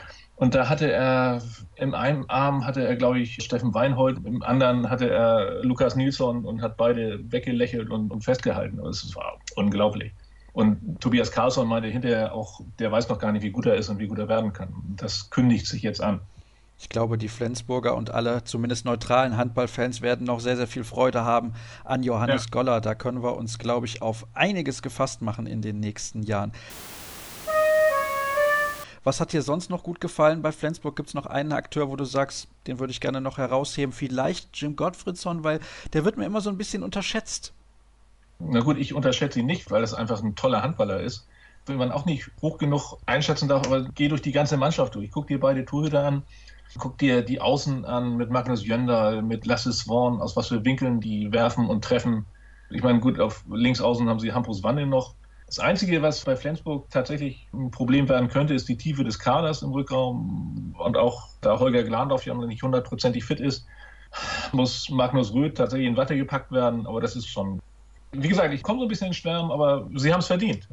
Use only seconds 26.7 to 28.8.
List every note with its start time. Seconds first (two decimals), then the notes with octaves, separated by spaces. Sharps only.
27.48 D#5
27.90 C#5
28.34 D5